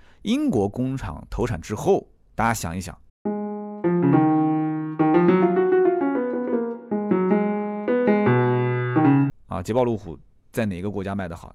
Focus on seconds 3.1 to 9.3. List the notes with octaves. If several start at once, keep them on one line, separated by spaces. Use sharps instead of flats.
G#3
F3
C#3
D#3
D#3
F3
F#3
F4
F#4
F#4
F4
C#4
B3
B3
B3
A#3
G#3
F#3
G#3
B3
G#3
B2
D#3
C#3